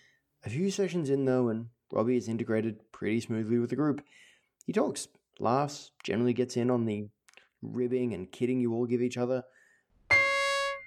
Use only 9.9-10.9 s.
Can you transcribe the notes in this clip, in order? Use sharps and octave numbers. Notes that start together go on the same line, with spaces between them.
C#5 C7